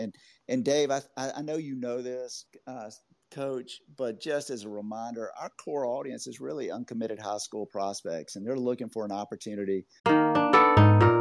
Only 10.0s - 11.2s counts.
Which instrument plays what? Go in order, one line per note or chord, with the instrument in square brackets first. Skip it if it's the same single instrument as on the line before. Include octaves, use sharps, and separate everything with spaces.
[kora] D#3 A#3
D4
B3 A4 D5
[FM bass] G#2 [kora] D#4
[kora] A#2 A#4